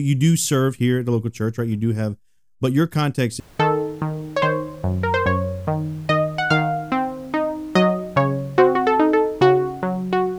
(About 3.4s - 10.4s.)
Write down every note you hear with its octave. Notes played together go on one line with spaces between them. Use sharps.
D#3 A4
D#3
C#5
D#3 C5
F#2
A#4
C5
F#2 C#5
D#3
D#3 D#5
F#5
D#3 F5
C4
D#4
F#3 D#5
C#3 C#5
C4 F#4
F#4
A4
D#4
A4
C#3 F#4
F#3
F#4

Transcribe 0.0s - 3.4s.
you do serve here at the local church, right? You do have but your context